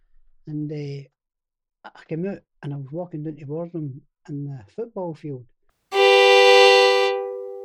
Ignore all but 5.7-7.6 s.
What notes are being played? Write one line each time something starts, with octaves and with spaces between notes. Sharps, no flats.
G4 B4